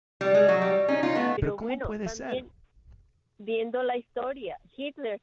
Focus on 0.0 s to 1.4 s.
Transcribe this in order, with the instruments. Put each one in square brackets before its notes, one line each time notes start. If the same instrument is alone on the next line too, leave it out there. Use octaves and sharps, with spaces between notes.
[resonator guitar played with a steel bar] G3
G#3
F#3
G3
C#4 D#4
D#4 F4
A3 B3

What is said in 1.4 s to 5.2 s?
pero, ¿cómo puede ser? Viendo la historia, Hitler